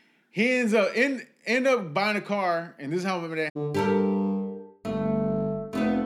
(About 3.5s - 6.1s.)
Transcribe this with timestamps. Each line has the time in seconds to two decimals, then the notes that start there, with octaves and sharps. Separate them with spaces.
3.55 D3
3.74 G2 G4 A4 A#4
4.85 G1 A3
5.73 F1 A3 B3 B4